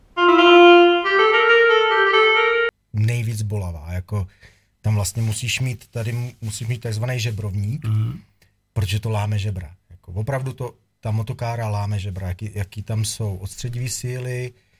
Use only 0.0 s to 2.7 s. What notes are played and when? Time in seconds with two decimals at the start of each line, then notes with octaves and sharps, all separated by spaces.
0.17 F4
0.28 E4
0.38 F4
1.04 G4
1.19 A4
1.33 A#4
1.48 A#4
1.69 A4
1.91 G4
2.05 G4
2.13 A4
2.35 A#4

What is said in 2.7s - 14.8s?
Nejvíc bolavá, jako tam vlastně musíš mít, tady mu- musíš mít takzvaný žebrovník, Mhm. protože to láme žebra. Jako opravdu to, ta motokára láme žebra, jaký, jaký tam jsou odstředivý síly,